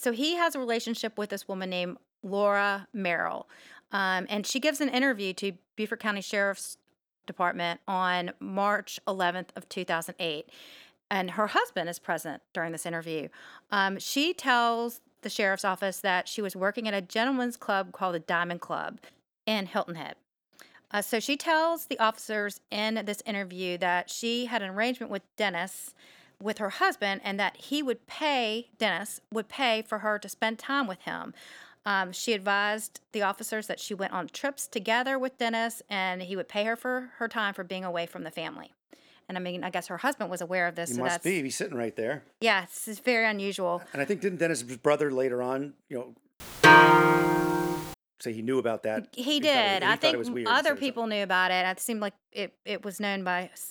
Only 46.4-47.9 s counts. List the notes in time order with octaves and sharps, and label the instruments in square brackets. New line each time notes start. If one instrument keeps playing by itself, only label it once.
[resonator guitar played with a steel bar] D#3 F3 A#4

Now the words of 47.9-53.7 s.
say he knew about that? He it- did. he I think it was weird. other people knew about it. It seemed like it, it was known by